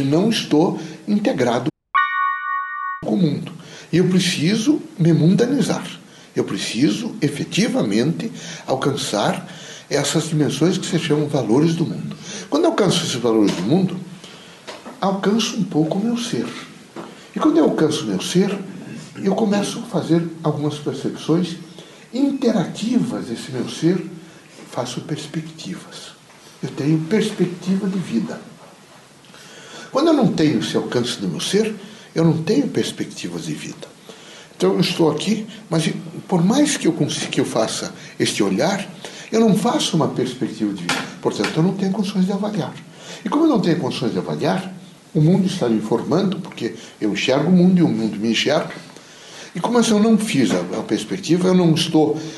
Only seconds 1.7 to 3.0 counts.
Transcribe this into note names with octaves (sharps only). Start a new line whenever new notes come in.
C#6 D6 F#6 A#6